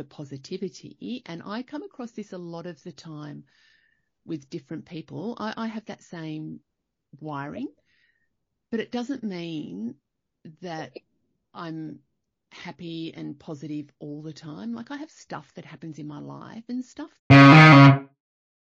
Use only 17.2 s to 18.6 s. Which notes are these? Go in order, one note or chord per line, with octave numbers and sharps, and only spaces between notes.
C#3
D#3
C#3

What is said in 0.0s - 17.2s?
positivity. And I come across this a lot of the time with different people. I, I have that same wiring, but it doesn't mean that I'm happy and positive all the time. Like I have stuff that happens in my life and stuff